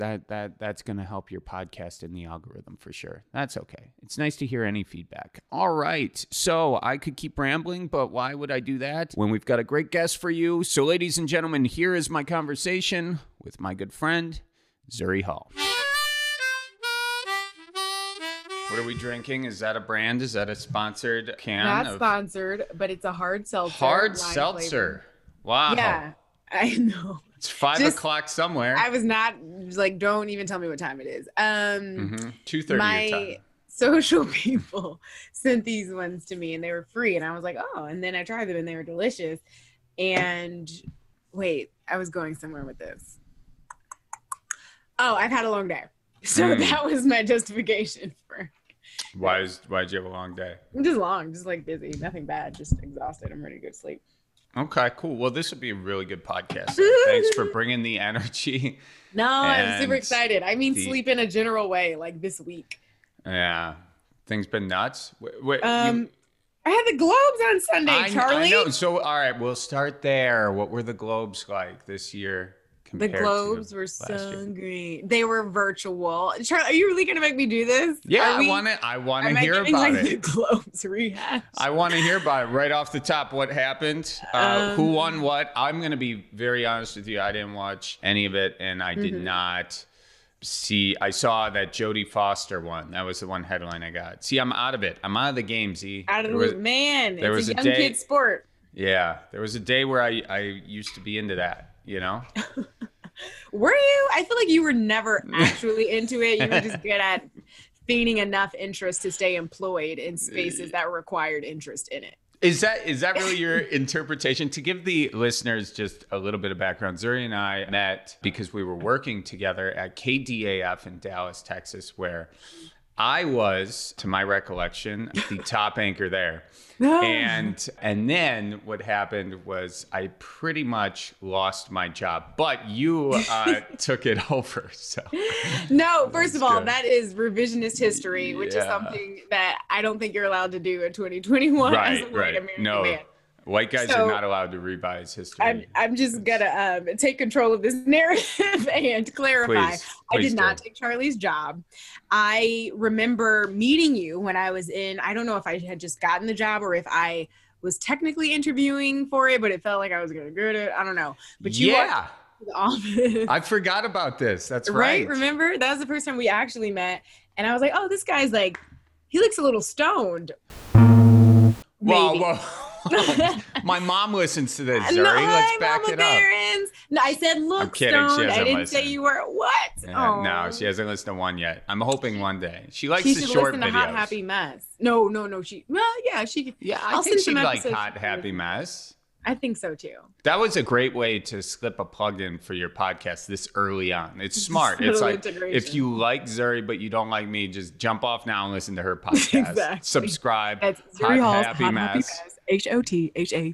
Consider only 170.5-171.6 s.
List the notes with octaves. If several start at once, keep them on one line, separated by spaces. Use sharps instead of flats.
A2 A#3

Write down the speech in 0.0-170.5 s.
That that that's going to help your podcast in the algorithm for sure. That's okay. It's nice to hear any feedback. All right. So I could keep rambling, but why would I do that when we've got a great guest for you? So, ladies and gentlemen, here is my conversation with my good friend Zuri Hall. What are we drinking? Is that a brand? Is that a sponsored can? Not of sponsored, but it's a hard seltzer. hard seltzer? flavor. Wow. Yeah, I know. It's five Just- o'clock somewhere. I was not like, don't even tell me what time it is. Um, mm-hmm. Two thirty your time. my social people sent these ones to me, and they were free, and I was like, oh, and then I tried them, and they were delicious. And wait, I was going somewhere with this. Oh, I've had a long day. So Mm. that was my justification for Why is why did you have a long day? just long, just like busy, nothing bad, just exhausted. I'm ready to go to sleep. Okay, cool. Well, this would be a really good podcast. Thanks for bringing the energy. No, I'm super excited. I mean, the- sleep in a general way, like this week. Yeah, things been nuts. Wait, wait, Um, you- I had the Globes on Sunday, I, Charlie. I know. So, all right, we'll start there. What were the globes like this year? The Globes were so year? great. They were virtual. Charlie, are you really going to make me do this? Yeah, Are I want to. I want to hear about like, it. The Globes rehash. I want to hear about it right off the top. What happened? Uh, who Um, won what? I'm going to be very honest with you. I didn't watch any of it, and I did Mhm. not See, I saw that Jodie Foster one. That was the one headline I got. See, I'm out of it. I'm out of the game. Z. Out of the man. there it's was a a day- kid sport. Yeah, there was a day where I I used to be into that. You know. Were you? I feel like you were never actually into it. You were just good at feigning enough interest to stay employed in spaces that required interest in it. Is that is that really your interpretation? To give the listeners just a little bit of background, Zuri and I met because we were working together at KDAF in Dallas, Texas, where I was, to my recollection, the top anchor there. And and then what happened was I pretty much lost my job, but you uh, took it over. So No, first of all, good. that is revisionist history, which is something that I don't think you're allowed to do in 2021 as a right, right, no, man. White guys So- are not allowed to revise history. I'm, I'm just gonna um, take control of this narrative and clarify. Please, I please did not take Charlie's job. I remember meeting you when I was in. I don't know if I had just gotten the job or if I was technically interviewing for it, but it felt like I was gonna get it. I don't know. But you yeah, the office. I forgot about this. That's right. right. Remember that was the first time we actually met, and I was like, "Oh, this guy's like, he looks a little stoned."